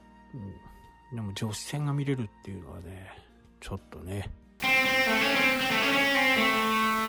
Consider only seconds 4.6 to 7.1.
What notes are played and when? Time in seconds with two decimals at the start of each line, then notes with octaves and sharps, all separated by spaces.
4.64 C4
4.86 C4
5.07 A3
5.21 C#4
5.36 C4
5.61 C4
5.71 A3
5.82 C#4
5.93 C#4
6.15 C4
6.36 A3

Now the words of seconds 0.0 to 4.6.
うん、でも女子戦が見れるっていうのはね、ちょっとね、